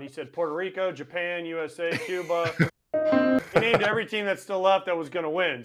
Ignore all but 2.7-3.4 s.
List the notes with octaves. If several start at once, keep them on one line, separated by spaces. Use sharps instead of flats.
D#4
C4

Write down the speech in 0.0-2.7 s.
He said Puerto Rico, Japan, USA, Cuba.